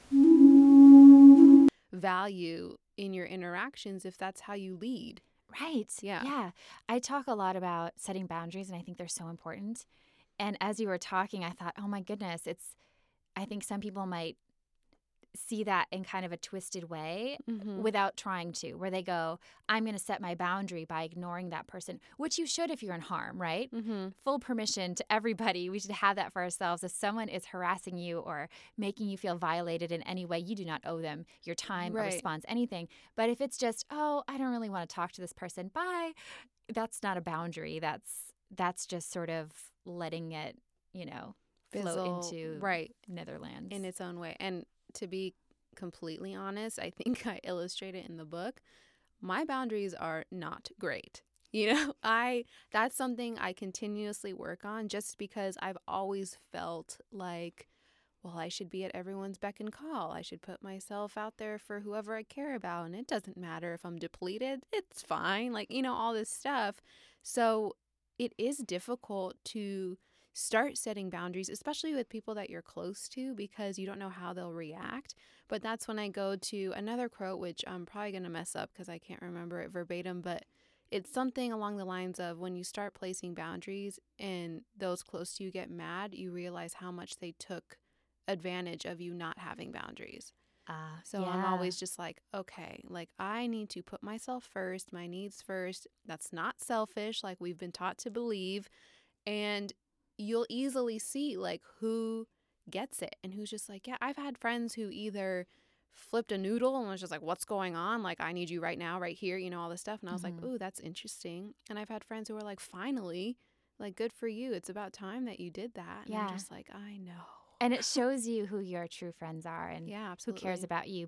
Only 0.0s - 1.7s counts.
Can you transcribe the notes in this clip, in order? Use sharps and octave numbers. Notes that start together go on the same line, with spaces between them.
C#4
E4
C#4
E4
C#4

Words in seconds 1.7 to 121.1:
value in your interactions if that's how you lead? Right. Yeah. Yeah. I talk a lot about setting boundaries and I think they're so important. And as you were talking, I thought, oh my goodness, it's, I think some people might see that in kind of a twisted way Mm-hmm. without trying to, where they go, I'm going to set my boundary by ignoring that person, which you should if you're in harm, right? Mm-hmm. Full permission to everybody. We should have that for ourselves. If someone is harassing you or making you feel violated in any way, you do not owe them your time or Right. response, anything. But if it's just, oh, I don't really want to talk to this person, bye, that's not a boundary. That's that's just sort of letting it, you know, float into right Netherlands. in its own way. And to be completely honest, I think I illustrate it in the book. My boundaries are not great. You know, I that's something I continuously work on just because I've always felt like well, I should be at everyone's beck and call. I should put myself out there for whoever I care about and it doesn't matter if I'm depleted. It's fine. Like, you know, all this stuff. So, it is difficult to start setting boundaries, especially with people that you're close to, because you don't know how they'll react. But that's when I go to another quote, which I'm probably going to mess up because I can't remember it verbatim, but it's something along the lines of when you start placing boundaries and those close to you get mad, you realize how much they took advantage of you not having boundaries. Ah, So I'm always just like, okay, like I need to put myself first, my needs first. That's not selfish, like we've been taught to believe. And you'll easily see like who gets it and who's just like, yeah, I've had friends who either flipped a noodle and was just like, what's going on? Like, I need you right now, right here, you know, all this stuff. And I was like, Mhm. ooh, that's interesting. And I've had friends who were like, finally, like, good for you. It's about time that you did that. And Yeah. I'm just like, I know. and it shows you who your true friends are and Yeah, who cares about you